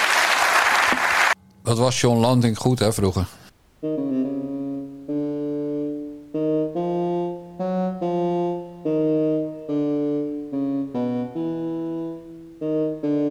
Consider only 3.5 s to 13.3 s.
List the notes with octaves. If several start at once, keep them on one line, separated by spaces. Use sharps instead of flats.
D#3
C#3
C3
C#3
D3
D#3
F3
F#3
F3
D#3
D3
C#3
B2
E3
D#3
D3